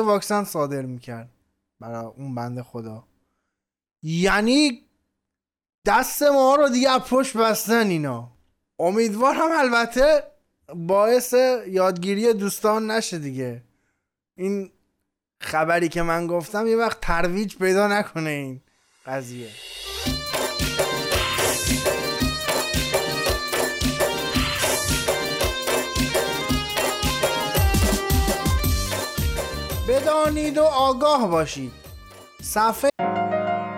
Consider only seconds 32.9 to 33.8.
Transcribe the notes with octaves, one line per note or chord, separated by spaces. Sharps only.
G#2 F#3 F5
F5
D#5
F5